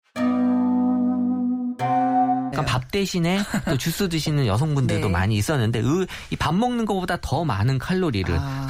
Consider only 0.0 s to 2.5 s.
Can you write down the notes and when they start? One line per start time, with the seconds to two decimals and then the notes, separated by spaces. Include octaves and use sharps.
0.16 G2 B3 D#4 D5
1.79 C3 C4 F#5